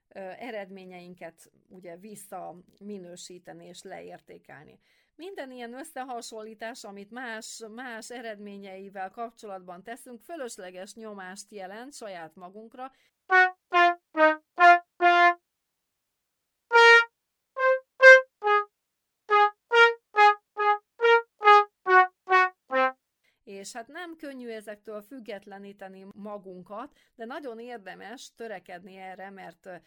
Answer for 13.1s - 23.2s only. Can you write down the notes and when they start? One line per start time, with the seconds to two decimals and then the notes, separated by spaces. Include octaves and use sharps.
13.30 F#4
13.73 F4
14.16 D#4
14.59 F4
15.01 F4
16.73 A#4
17.58 C5
18.01 C5
18.44 G#4
19.30 G#4
19.73 A#4
20.16 G#4
20.58 G#4
21.01 A#4
21.43 G#4
21.87 F#4
22.30 F#4
22.71 C4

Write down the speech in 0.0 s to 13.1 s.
eredményeinket ugye visszaminősíteni és leértékelni. Minden ilyen összehasonlítás, amit más, más eredményeivel kapcsolatban teszünk, fölösleges nyomást jelent saját magunkra,